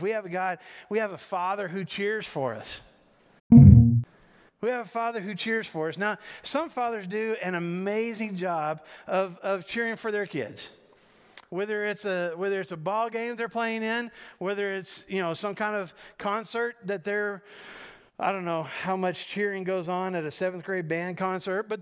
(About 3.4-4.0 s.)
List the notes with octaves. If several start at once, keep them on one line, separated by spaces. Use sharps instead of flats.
A#3
C#3
G2
E2
A#2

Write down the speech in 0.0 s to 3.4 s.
We have a God, we have a Father who cheers for us.